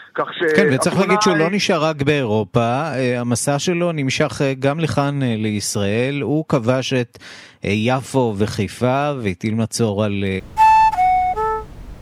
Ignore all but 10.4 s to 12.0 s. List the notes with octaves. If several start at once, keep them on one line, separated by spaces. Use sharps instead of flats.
A5
A5
F#5
A4